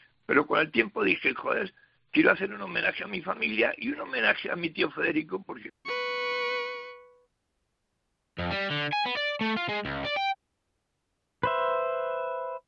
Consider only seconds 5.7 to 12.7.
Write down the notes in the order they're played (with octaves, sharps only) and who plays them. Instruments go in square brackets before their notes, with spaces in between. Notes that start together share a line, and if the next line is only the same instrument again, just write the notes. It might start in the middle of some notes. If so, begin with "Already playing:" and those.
[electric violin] B4 C#6
[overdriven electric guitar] F2
G3
D3
G#5
B3
D5
A3
F4
G#3
C#2
D5
G5
[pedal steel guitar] B4 C5 E5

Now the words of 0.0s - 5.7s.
Pero con el tiempo dije, joder, quiero hacer un homenaje a mi familia y un homenaje a mi tío Federico, porque